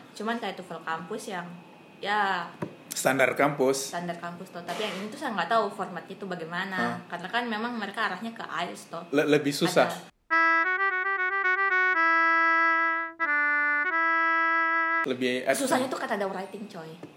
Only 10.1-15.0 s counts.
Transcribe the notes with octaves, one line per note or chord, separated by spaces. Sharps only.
E4
F#4
G4
F#4
G4
F#4
G4
F#4
G4
F#4
E4
E4
D4
F#4
E4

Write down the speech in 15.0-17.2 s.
lebih susahnya tuh kata ada writing coy